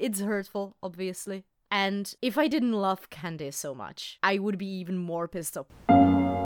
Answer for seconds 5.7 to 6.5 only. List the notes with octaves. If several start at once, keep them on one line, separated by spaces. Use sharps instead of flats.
F#2 F5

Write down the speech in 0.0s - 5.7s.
It's hurtful, obviously. And if I didn't love Candy so much, I would be even more pissed off